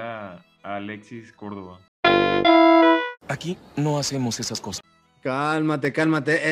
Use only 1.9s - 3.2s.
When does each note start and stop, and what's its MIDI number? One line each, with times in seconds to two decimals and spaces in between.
2.05 2.40 31
2.05 2.38 65
2.45 2.94 64
2.45 2.77 77
2.82 3.10 71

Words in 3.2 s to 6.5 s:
Aquí no hacemos esas cosas. Cálmate, cálmate.